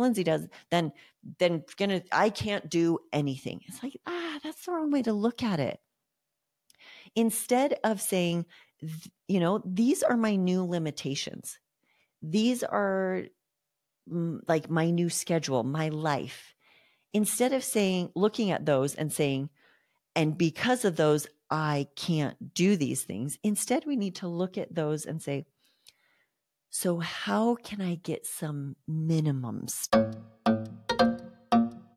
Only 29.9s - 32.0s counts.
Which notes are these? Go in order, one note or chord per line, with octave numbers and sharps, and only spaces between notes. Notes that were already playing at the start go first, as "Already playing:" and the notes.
A2 C#5
A2
A#4
A#2 C5
A#2